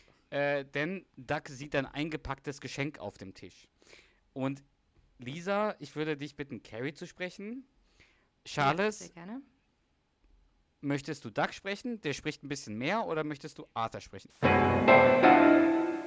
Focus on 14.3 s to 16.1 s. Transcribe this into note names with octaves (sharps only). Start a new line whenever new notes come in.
C2 F#2 B2 G#3 B4 G#5
B4 C5 D5 E5 G5 A5
D4 E4 F4 D#5 F#5 A5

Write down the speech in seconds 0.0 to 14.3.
Äh, denn Doug sieht ein eingepacktes Geschenk auf dem Tisch. Und Lisa, ich würde dich bitten, Carrie zu sprechen. Charles, Ja, sehr gerne. Möchtest du Doug sprechen? Der spricht ein bisschen mehr oder möchtest du Arthur sprechen?